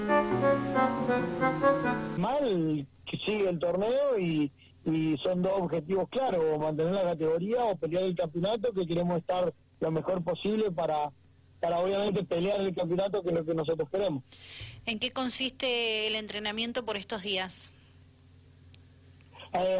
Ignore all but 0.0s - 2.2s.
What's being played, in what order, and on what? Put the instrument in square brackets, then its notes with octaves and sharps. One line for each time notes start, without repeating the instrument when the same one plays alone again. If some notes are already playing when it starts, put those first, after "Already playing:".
Already playing: [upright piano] G#3
[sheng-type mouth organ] D4 D5 [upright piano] F4
[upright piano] B2
[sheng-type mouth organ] C#4 C#5
[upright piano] C#4
[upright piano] A#3 [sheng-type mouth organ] C4 C5
[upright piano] D2
[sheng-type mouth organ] B3 B4
[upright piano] F3
[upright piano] D#3 [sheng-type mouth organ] C4 C5
[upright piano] D#3 [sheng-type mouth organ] C#4 C#5
[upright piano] A3 [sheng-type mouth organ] B3 B4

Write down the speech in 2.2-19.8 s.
mal, sigue el torneo y, son dos objetivos claros, mantener la categoría o pelear el campeonato, que queremos estar lo mejor posible para, para obviamente pelear el campeonato, que es lo que nosotros queremos. ¿En qué consiste el entrenamiento por estos días? Eh,